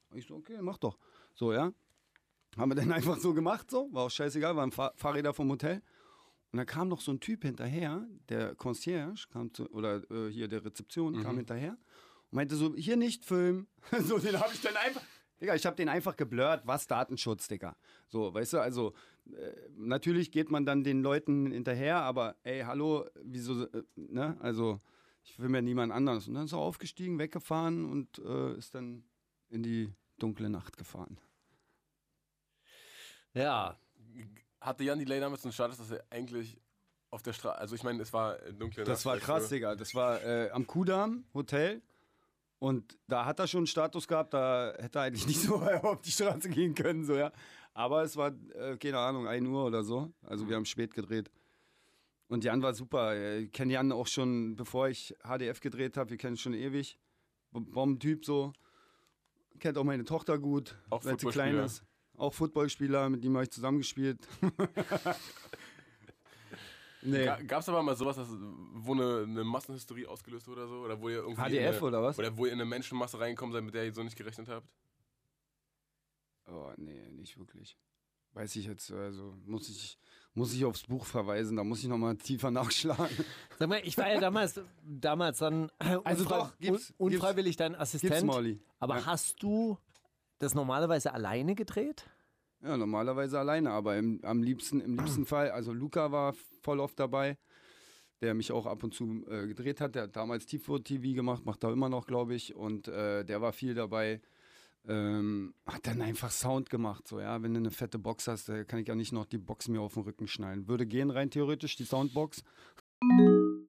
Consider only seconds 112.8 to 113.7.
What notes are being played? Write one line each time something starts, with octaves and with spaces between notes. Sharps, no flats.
B3
F#3
G#4
D#4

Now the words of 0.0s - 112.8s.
Und ich so, okay, mach doch. So, ja. Haben wir dann einfach so gemacht, so. War auch scheißegal, waren Fahr Fahrräder vom Hotel. Und dann kam noch so ein Typ hinterher, der Concierge, kam zu, oder äh, hier der Rezeption, kam hinterher und meinte so, hier nicht filmen. so, den habe ich dann einfach, Digga, ich habe den einfach geblurrt, was Datenschutz, Digga. So, weißt du, also äh, natürlich geht man dann den Leuten hinterher, aber ey, hallo, wieso, äh, ne, also ich will mir niemand anderes. Und dann ist er aufgestiegen, weggefahren und äh, ist dann in die dunkle Nacht gefahren. Ja. Hatte Jan Delay damals einen Status, dass er eigentlich auf der Straße, also ich meine, es war dunkle Das Nacht, war weißt krass? Digga. Das war äh, am Kudamm Hotel. Und da hat er schon einen Status gehabt, da hätte er eigentlich nicht so auf die Straße gehen können, so ja. Aber es war, äh, keine Ahnung, 1 Uhr oder so. Also wir haben spät gedreht. Und Jan war super. Ich kenne Jan auch schon, bevor ich HDF gedreht habe. Wir kennen schon ewig. Bombentyp so. Kennt auch meine Tochter gut, Auch seit sie klein ist. Auch Footballspieler, mit dem habe ich zusammengespielt. nee. Gab es aber mal sowas, dass, wo eine, eine Massenhysterie ausgelöst wurde oder so? Oder wo ihr irgendwie HDF in eine, oder was? Oder wo ihr in eine Menschenmasse reinkommen seid, mit der ihr so nicht gerechnet habt? Oh, nee, nicht wirklich. Weiß ich jetzt, also muss ich, muss ich aufs Buch verweisen, da muss ich nochmal tiefer nachschlagen. Sag mal, ich war ja damals, damals dann Also unfrei- doch, gibt's- un unfreiwillig dein Assistent. gibt's, Molly. Aber Ja. hast du das normalerweise alleine gedreht? Ja, normalerweise alleine, aber im, am liebsten, im liebsten Fall, also Luca war voll oft dabei, der mich auch ab und zu äh, gedreht hat. Der hat damals Tifo-TV gemacht, macht da immer noch, glaube ich. Und äh, der war viel dabei. Ähm, hat dann einfach Sound gemacht, so, ja. Wenn du eine fette Box hast, da kann ich ja nicht noch die Box mir auf den Rücken schnallen. Würde gehen rein theoretisch, die Soundbox.